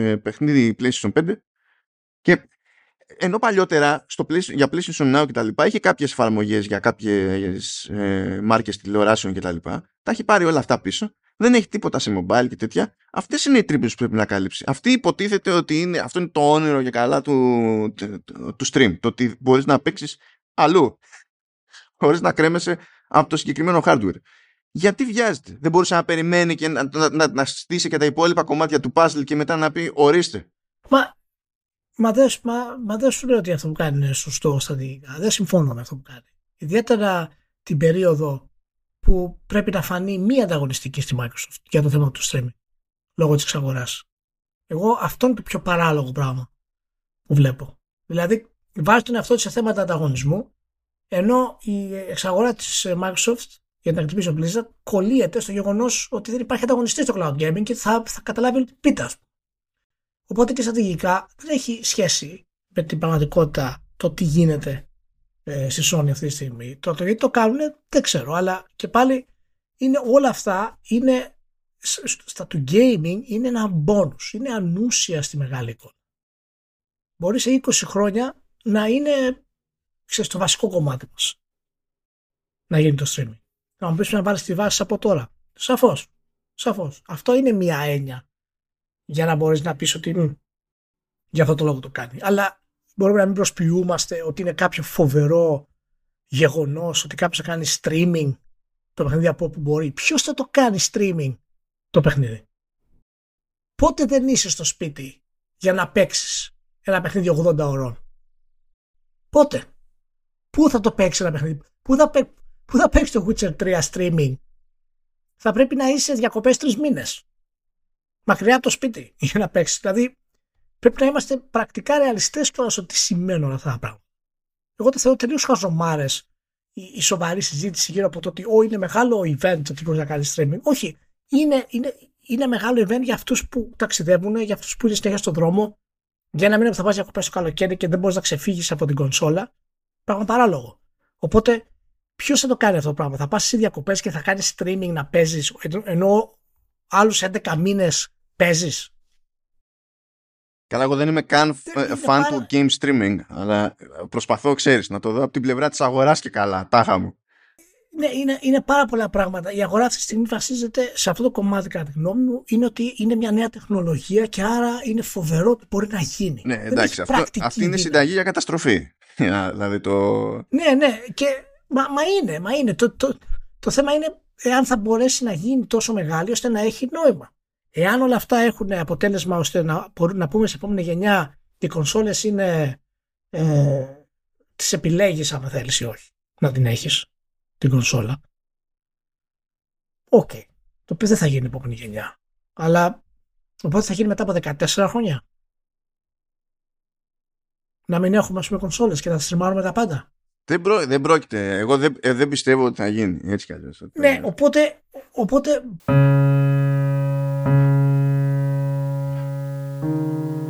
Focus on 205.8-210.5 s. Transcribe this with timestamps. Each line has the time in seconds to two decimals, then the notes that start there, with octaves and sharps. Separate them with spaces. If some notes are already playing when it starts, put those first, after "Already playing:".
205.88 C#3
207.46 C#3
209.82 D#3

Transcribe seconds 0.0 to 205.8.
παιχνίδι PlayStation 5 και ενώ παλιότερα στο για PlayStation Now και τα λοιπά είχε κάποιες εφαρμογές για κάποιες ε, μάρκες τηλεοράσεων και τα λοιπά τα έχει πάρει όλα αυτά πίσω δεν έχει τίποτα σε mobile και τέτοια. Αυτές είναι οι τρύπες που πρέπει να καλύψει. Αυτή υποτίθεται ότι είναι, αυτό είναι το όνειρο για καλά του, του, stream. Το ότι μπορείς να παίξεις αλλού. Χωρίς να κρέμεσαι από το συγκεκριμένο hardware. Γιατί βιάζεται. Δεν μπορούσε να περιμένει και να, να, να, να στήσει και τα υπόλοιπα κομμάτια του puzzle και μετά να πει ορίστε. Μα, μα, δεν, μα, μα δεν σου λέω ότι αυτό που κάνει είναι σωστό στρατηγικά. Δεν συμφωνώ με αυτό που κάνει. Ιδιαίτερα την περίοδο που πρέπει να φανεί μη ανταγωνιστική στη Microsoft για το θέμα του streaming λόγω της εξαγοράς. Εγώ αυτό είναι το πιο παράλογο πράγμα που βλέπω. Δηλαδή βάζει τον εαυτό της σε θέματα ανταγωνισμού ενώ η εξαγορά της Microsoft για την Activision Blizzard κολλείεται στο γεγονός ότι δεν υπάρχει ανταγωνιστής στο cloud gaming και θα, θα καταλάβει ότι πίτα. Οπότε και στρατηγικά δεν έχει σχέση με την πραγματικότητα το τι γίνεται ε, στη Sony αυτή τη στιγμή. Το, το γιατί το κάνουν δεν ξέρω, αλλά και πάλι είναι όλα αυτά είναι στα του gaming είναι ένα bonus, είναι ανούσια στη μεγάλη εικόνα. Μπορεί σε 20 χρόνια να είναι ξέρεις, το βασικό κομμάτι μας να γίνει το streaming. Να μου πεις να βάλεις τη βάση από τώρα. Σαφώς. Σαφώς. Αυτό είναι μια έννοια για να μπορείς να πεις ότι μ, για αυτό το λόγο το κάνει. Αλλά μπορούμε να μην προσποιούμαστε ότι είναι κάποιο φοβερό γεγονός ότι κάποιος θα κάνει streaming το παιχνίδι από όπου μπορεί. Ποιος θα το κάνει streaming το παιχνίδι; Πότε δεν είσαι στο σπίτι για να παίξεις ένα παιχνίδι 80 ώρων; Πότε; Πού θα το παίξεις ένα παιχνίδι; Πού θα, πού θα παίξεις το Witcher 3 streaming; Θα πρέπει να είσαι διακοπές τρεις μήνες. Μακριά από το σπίτι για να παίξεις. Δηλαδή πρέπει να είμαστε πρακτικά ρεαλιστές τώρα στο τι σημαίνουν αυτά τα πράγματα. Εγώ το θεωρώ τελείως χαζομάρες η, η σοβαρή συζήτηση γύρω από το ότι ο, είναι μεγάλο event ότι μπορείς να κάνεις streaming. Όχι, είναι, είναι, είναι μεγάλο event για αυτούς που ταξιδεύουν, για αυτούς που είναι συνέχεια στον δρόμο, για να μην θα πας διακοπές το καλοκαίρι και δεν μπορείς να ξεφύγεις από την κονσόλα. Πράγμα παράλογο. Οπότε, ποιος θα το κάνει αυτό το πράγμα; Θα πας σε διακοπές και θα κάνεις streaming να παίζεις, ενώ άλλους 11 μήνες παίζεις; Καλά, εγώ δεν είμαι καν φαν πάρα... του game streaming, αλλά προσπαθώ, ξέρεις, να το δω από την πλευρά της αγοράς και καλά, τάχα μου. Ναι, είναι, είναι πάρα πολλά πράγματα. Η αγορά αυτή τη στιγμή βασίζεται σε αυτό το κομμάτι, κατά τη γνώμη μου, είναι ότι είναι μια νέα τεχνολογία και άρα είναι φοβερό ότι μπορεί να γίνει. Ναι, εντάξει, αυτό, αυτή είναι συνταγή για καταστροφή. δηλαδή το... Ναι, ναι, και, μα, μα είναι, μα είναι. Το, το, το θέμα είναι εάν θα μπορέσει να γίνει τόσο μεγάλη ώστε να έχει νόημα. Εάν όλα αυτά έχουν αποτέλεσμα ώστε να μπορούμε να πούμε σε επόμενη γενιά οι κονσόλες είναι ε, τις επιλέγεις άμα θέλεις ή όχι να την έχεις την κονσόλα. OK. Okay. Το οποίο δεν θα γίνει επόμενη γενιά. Αλλά οπότε θα γίνει μετά από 14 χρόνια. Να μην έχουμε ας πούμε κονσόλες και να στριμάρουμε τα πάντα. Δεν, πρό, δεν πρόκειται. Εγώ δεν, ε, δεν πιστεύω ότι θα γίνει έτσι κι αλλιώς. Ναι, οπότε, οπότε